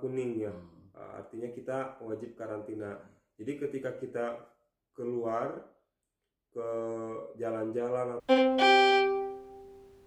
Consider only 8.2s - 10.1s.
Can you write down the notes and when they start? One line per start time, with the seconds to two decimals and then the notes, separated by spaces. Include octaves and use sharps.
8.29 C4
8.59 G4